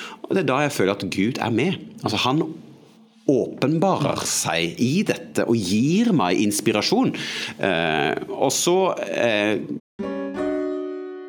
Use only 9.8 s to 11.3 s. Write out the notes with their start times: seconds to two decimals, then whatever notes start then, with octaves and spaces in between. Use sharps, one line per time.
9.99 G3 C#4
10.34 D4 F#4 D#5